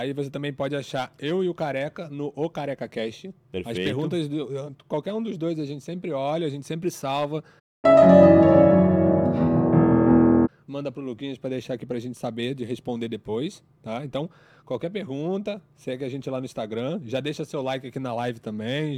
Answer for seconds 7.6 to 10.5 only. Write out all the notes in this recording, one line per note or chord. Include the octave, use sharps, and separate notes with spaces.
C#3 E5
D#5
F#2
D5
E3 D#5
G#1
C#5
C#3 D5
F#2
E3
G#1
B2
E2
E1
E1
B2
E2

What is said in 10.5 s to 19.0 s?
manda pro Luquinhas para deixar aqui pra gente saber, de responder depois. Tá? Então, qualquer pergunta, segue a gente lá no Instagram. Já deixa seu like aqui na live também.